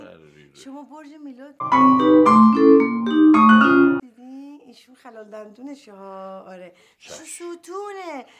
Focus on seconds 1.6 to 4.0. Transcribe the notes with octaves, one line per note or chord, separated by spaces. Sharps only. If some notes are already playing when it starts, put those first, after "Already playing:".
Already playing: C6 D6
C4 B5 C#6
D#4 G4 B4
A3 C6 D6
C#4 E4 A4
A#3
D#4 G4
A3 C#6 D#6
F#6
C#4 F4 D#6 F6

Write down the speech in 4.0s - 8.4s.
دیدی؟ ایشون خلال دندونشه ها. آره. ستونه.